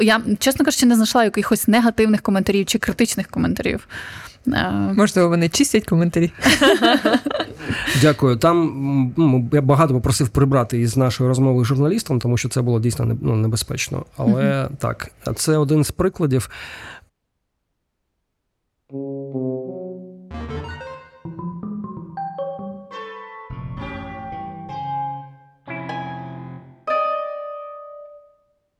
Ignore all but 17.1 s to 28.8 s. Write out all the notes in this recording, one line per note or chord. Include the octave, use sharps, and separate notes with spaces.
C#3
C3
F#3
D#2 A#3
E2 D3 A4
A#5 F#6
C5
E3
F3
G#3
F#3
E3
G5
C#5
G3
A4 B4 C5 C#6
F1 A#2
A1 F#2 F3 C#4 G4
G2 E3
C#3 C5 G#5
C3 F3 C#4 E4
G#5
D5 D#5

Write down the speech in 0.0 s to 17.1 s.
Я чесно кажучи, не знайшла якихось негативних коментарів чи критичних коментарів. Можливо, вони чистять коментарі. Дякую. Там ну, я багато попросив прибрати із нашої розмови з журналістом, тому що це було дійсно ну, небезпечно. Але так, це один з прикладів